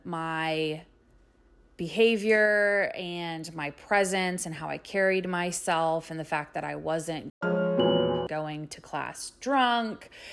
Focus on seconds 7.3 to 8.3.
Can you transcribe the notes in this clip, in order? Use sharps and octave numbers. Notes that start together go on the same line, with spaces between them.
F3 G#3 C#5 A5 F6
E2 A#2 F#4 B4 F#7